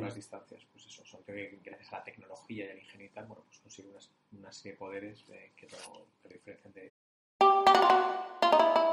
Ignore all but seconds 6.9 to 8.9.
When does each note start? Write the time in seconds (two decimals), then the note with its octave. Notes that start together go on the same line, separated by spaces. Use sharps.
7.41 G4
7.67 G4
7.75 F#4
7.82 F4
7.90 F#4
8.42 F4
8.52 D#4
8.59 E4
8.76 E4